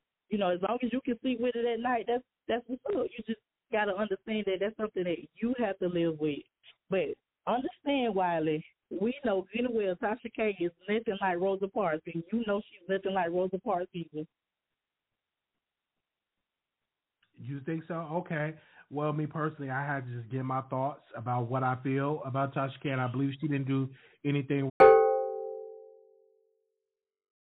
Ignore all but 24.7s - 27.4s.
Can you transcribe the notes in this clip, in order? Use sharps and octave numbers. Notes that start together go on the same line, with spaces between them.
G4 A4 C5 G5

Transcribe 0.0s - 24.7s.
You know, as long as you can sleep with it at night, that's that's what's up. You just got to understand that that's something that you have to live with. But understand, Wiley, we know good Tasha K is nothing like Rosa Parks, and you know she's nothing like Rosa Parks either. You think so? Okay. Well, me personally, I had to just get my thoughts about what I feel about Tasha K, and I believe she didn't do anything